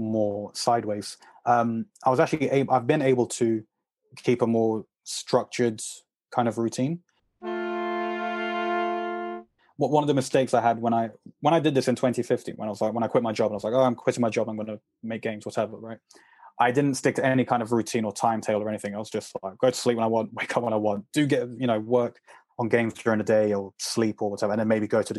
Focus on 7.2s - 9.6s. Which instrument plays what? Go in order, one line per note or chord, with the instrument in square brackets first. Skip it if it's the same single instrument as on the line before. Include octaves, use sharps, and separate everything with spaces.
[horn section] A3 F4